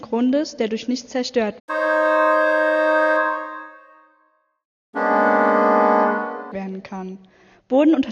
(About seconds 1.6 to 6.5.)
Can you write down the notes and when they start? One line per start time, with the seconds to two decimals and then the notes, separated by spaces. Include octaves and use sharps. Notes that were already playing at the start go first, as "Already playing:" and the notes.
1.69 D#4 C5 C#5
4.95 G#3 A#3 B3 C#4 D4